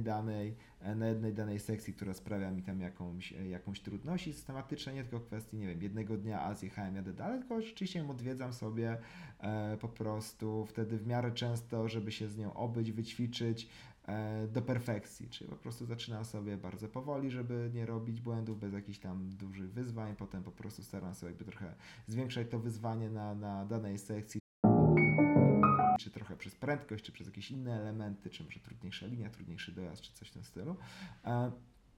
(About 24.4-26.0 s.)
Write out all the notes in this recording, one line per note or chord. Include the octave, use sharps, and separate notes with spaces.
A#1
D#1
C#7
D4
F#1
G#3
D#6
F#5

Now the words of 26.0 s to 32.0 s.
czy trochę przez prędkość, czy przez jakieś inne elementy, czy może trudniejsza linia, trudniejszy dojazd, czy coś w tym stylu. E,